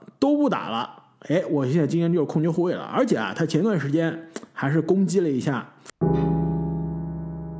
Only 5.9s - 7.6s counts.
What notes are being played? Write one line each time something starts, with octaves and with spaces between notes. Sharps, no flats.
C#2 C#3 E3 G3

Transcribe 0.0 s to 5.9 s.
都不打了，哎，我现在今天就是控球后卫了。而且啊，他前段时间还是攻击了一下，